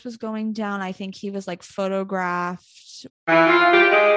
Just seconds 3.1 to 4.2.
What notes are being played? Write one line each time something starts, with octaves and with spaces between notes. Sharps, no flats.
E3
F4
G4
G#3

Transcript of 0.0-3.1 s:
was going down, I think he was like photographed